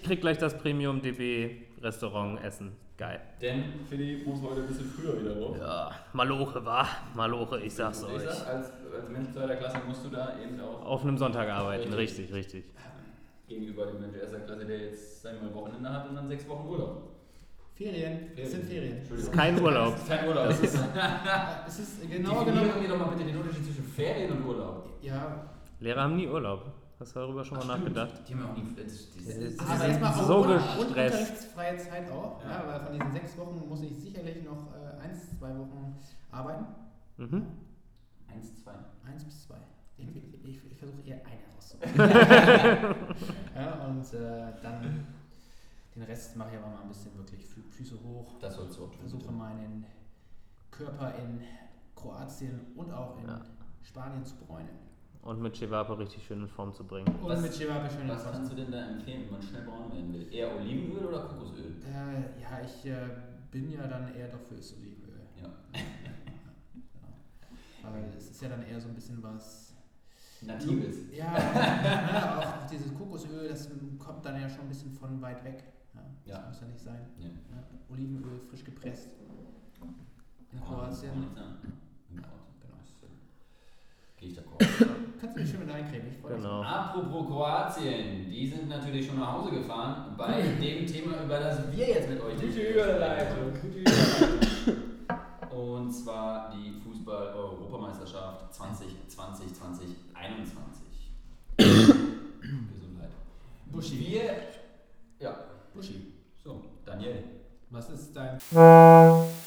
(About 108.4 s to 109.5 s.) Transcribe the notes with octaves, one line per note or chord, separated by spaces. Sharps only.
E3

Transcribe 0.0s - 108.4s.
krieg gleich das Premium DB Restaurant essen. Geil. Denn Philipp muss heute ein bisschen früher wieder raus. Ja, Maloche war. Maloche, ich sag's euch. Ich sag, als, als Mensch zweiter Klasse musst du da eben auch Auf einem Sonntag arbeiten, Richtig. richtig, richtig. gegenüber dem Mensch erster Klasse, der jetzt sagen wir mal Wochenende hat und dann sechs Wochen Urlaub. Ferien. Es sind Ferien. Entschuldigung. Kein Urlaub. Das ist kein Urlaub. Das ist Es ist genau genommen. wir doch mal bitte den Unterschied zwischen Ferien und Urlaub. Ja, Lehrer haben nie Urlaub. Hast du darüber schon mal Ach, stimmt. nachgedacht? Die haben ja auch nie. Das, das, Das das, aber erstmal so auch und, und gestresst. unterrichtsfreie Zeit auch. Ja. Ja. weil von diesen sechs Wochen muss ich sicherlich noch äh, eins, zwei Wochen arbeiten. Mhm. eins, zwei. Eins bis zwei. Ich, ich, ich, ich versuche eher eine rauszuholen. ja, und äh, dann den Rest mache ich aber mal ein bisschen wirklich Fü Füße hoch. Das sollst du auch tun. Versuche meinen Körper in Kroatien und auch in Ja. Spanien zu bräunen. Und mit Chevape richtig schön in Form zu bringen. Und Was- mit Chevape schön Was in kannst du denn da empfehlen, wenn man schnell braun werden will? Eher Olivenöl oder Kokosöl? Äh, ja, ich äh, bin ja dann eher doch fürs Olivenöl. Ja. Weil es ist ja dann eher so ein bisschen was. Natives. Ja, ja auch, auch dieses Kokosöl, das kommt dann ja schon ein bisschen von weit weg. Ja, das Ja. muss ja nicht sein. Ja. Ja, Olivenöl frisch gepresst. In man- Kroatien. Genau. Äh, Gehe ich. Kannst du mich schön mit eincremen, ich freue mich. Genau. Apropos Kroatien, die sind natürlich schon nach Hause gefahren bei dem Thema, über das wir jetzt mit euch Und zwar die Fußball-Europameisterschaft 2020, 2021. Gesundheit. Buschi. Wir. Ja. Buschi. So, Daniel. Was ist dein